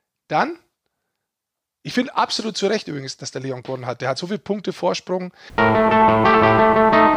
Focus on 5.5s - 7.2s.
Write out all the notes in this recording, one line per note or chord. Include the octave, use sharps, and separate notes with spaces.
A2 A#4
A3
A3 A4
A2
A3 G4
A4
A2 G4
A3
A3
A3 D#4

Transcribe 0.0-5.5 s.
dann Ich finde absolut zu Recht übrigens, dass der Leon gewonnen hat. Der hat so viele Punkte Vorsprung.